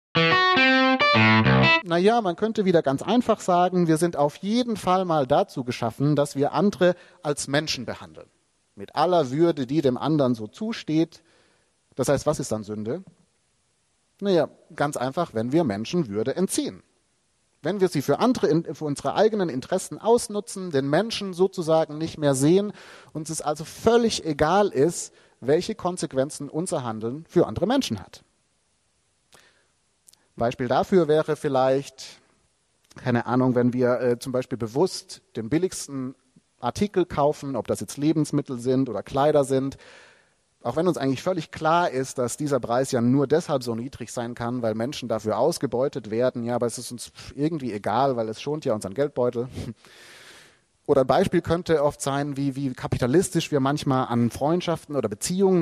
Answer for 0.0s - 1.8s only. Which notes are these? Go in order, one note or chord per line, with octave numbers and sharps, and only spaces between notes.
E3
F#4
C4
D5
A2
C2
E4